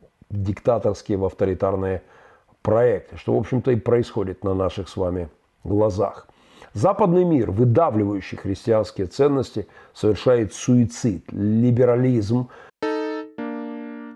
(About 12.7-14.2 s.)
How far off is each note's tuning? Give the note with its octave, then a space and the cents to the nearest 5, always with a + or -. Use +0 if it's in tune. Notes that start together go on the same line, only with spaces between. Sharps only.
D#4 +0 A4 +0
A#3 +0 D4 +0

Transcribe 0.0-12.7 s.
диктаторские, в авторитарные проекты, что, в общем-то, и происходит на наших с вами глазах. Западный мир, выдавливающий христианские ценности, совершает суицид, либерализм,